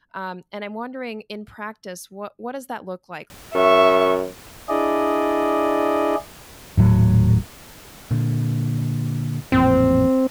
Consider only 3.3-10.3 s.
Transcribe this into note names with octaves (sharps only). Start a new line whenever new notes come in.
F#2 E5 C#6
D4 E4 G#4 D5 D#5
D#1 A2 F#3
A#2 D3
A1 F2 A#2 C4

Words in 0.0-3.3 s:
Um, and I'm wondering, in practice, what what does that look like?